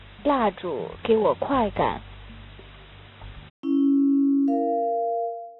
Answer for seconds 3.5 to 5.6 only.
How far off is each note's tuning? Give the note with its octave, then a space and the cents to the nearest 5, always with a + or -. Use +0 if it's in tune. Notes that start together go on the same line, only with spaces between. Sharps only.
C#4 +0 E4 -5
A#4 +0 F5 -20